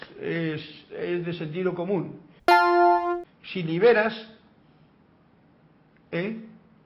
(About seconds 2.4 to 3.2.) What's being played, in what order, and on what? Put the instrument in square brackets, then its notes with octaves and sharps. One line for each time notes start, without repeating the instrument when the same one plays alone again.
[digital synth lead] F4 [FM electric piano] F5 A5